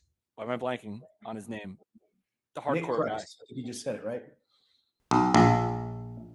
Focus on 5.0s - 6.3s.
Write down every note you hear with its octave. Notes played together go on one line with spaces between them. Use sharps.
B1
A#1